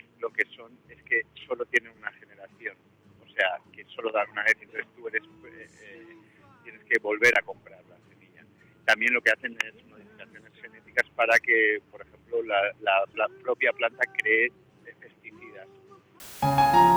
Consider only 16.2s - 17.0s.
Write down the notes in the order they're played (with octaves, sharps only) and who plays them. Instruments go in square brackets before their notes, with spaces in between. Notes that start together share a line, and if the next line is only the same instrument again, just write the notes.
[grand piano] C#3 G#5
G#5
F3 A#5